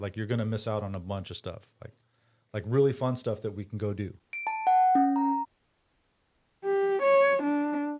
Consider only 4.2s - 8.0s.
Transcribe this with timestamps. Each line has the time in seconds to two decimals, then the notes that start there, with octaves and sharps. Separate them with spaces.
4.33 D7
4.47 A5
4.67 F#5
4.95 C#4
5.16 A#5
6.64 G4
7.02 C#5
7.43 D4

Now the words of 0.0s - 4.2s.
Like you're gonna miss out on a bunch of stuff. Like like really fun stuff that we can go do.